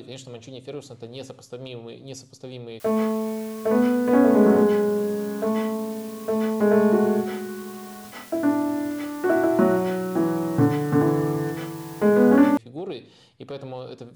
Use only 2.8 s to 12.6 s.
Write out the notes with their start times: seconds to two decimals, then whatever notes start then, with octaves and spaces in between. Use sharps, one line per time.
2.84 A3
3.65 A3
3.71 B3
4.08 B3
4.13 C#4
4.24 A3
4.35 G#3
4.46 F#3
4.56 G#3
5.42 A3
6.28 A3
6.60 G#3
6.71 A3
6.92 F#4
8.32 E4
8.43 D4
9.24 F#4
9.29 E4
9.43 E4
9.59 F#3
10.15 E3
10.58 D3
10.92 D3
11.01 E3
12.02 G#3
12.16 B3
12.31 C#4
12.38 D4